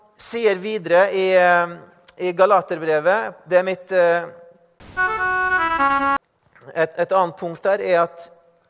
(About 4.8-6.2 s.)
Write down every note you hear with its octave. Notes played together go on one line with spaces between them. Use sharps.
F#4
A4
F#4
F#4
E4
E4
C#4
C#4
C#4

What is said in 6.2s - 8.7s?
et, et, annet punkt der er at